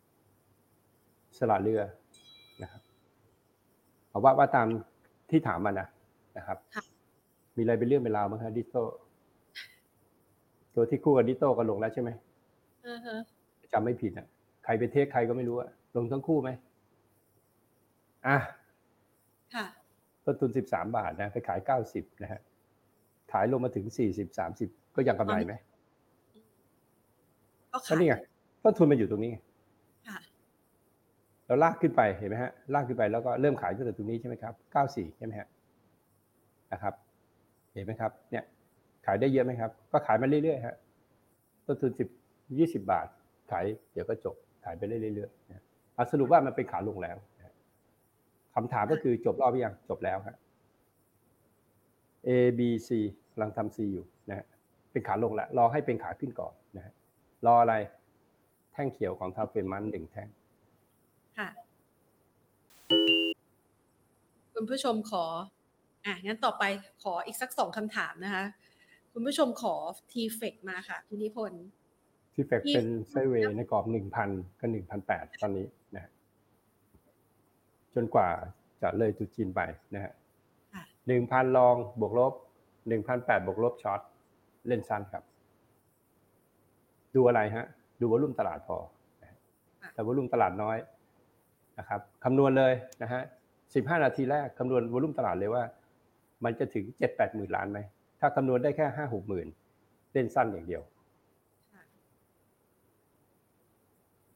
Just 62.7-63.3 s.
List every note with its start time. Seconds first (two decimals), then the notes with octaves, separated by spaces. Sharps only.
62.90 E4 G#4 C5 F#7
63.07 F7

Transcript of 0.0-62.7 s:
สละเรือนะครับเอาว่าว่าตามที่ถามมานะนะครับ มีอะไรเป็นเรื่องเป็นราวบ้างครับ DITTO ตัวที่คู่กับ DITTO ก็ลงแล้วใช่ไหม จำไม่ผิดอะใครไปเทคใครก็ไม่รู้อะลงทั้งคู่ไหมอะต้นทุนสิบสามบาทนะไปขายเก้าสิบนะฮะขายลงมาถึงสี่สิบสามสิบก็ยังกำไรไหมก็นี่ไงต้นทุนมันอยู่ตรงนี้เราลากขึ้นไปเห็นไหมฮะลากขึ้นไปแล้วก็เริ่มขายตั้งแต่ตรงนี้ใช่ไหมครับเก้าสี่ใช่ไหมฮะนะครับเห็นไหมครับเนี่ยขายได้เยอะไหมครับ ก็ขายมาเรื่อยๆฮะต้นทุนสิบยี่สิบาทขายเดี๋ยวก็จบขายไปเรื่อยๆนะสรุปว่ามันเป็นขาลงแล้วคำถามก็คือจบรอบยังจบแล้วครับ A B C กำลังทำ C อยู่นะฮะ เป็นขาลงแล้วรอให้เป็นขาขึ้นก่อนนะฮะรออะไรแท่งเขียวของทาเฟมันหนึ่งแท่งค่ะ